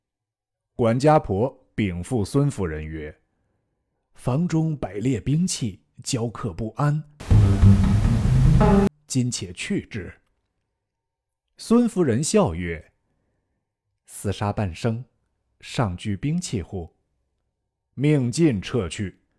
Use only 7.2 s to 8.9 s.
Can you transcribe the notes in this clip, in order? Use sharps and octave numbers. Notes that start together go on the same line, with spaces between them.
G#2
G2
G2
G#2
A#2
C3
C3
D#3
F3
G#3
G3